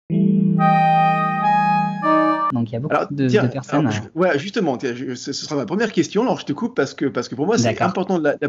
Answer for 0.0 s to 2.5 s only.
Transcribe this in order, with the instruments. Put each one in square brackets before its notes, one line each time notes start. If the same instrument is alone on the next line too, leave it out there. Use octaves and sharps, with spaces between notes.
[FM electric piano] E3 G3 A3
[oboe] D#5 [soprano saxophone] G5
[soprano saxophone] G#5
[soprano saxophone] D#4 [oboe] D5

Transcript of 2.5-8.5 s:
Donc il y a beaucoup alors, de, tiens, de personnes. Alors, je, ouais, justement, tiens, je, ce sera ma première question. Alors je te coupe parce que parce que pour moi c'est important de la, la